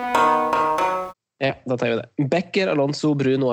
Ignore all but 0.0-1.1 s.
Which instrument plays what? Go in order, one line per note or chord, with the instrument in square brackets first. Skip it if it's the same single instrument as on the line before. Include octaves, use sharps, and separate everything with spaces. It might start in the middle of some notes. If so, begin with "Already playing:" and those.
Already playing: [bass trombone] B3
[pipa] D#3
D#3
F#3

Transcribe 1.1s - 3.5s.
Ja, da tar vi det. Becker, Alonso, Bruno,